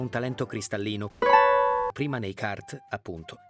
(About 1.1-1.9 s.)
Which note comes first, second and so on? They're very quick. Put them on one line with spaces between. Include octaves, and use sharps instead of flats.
B4 C#5 B5 A5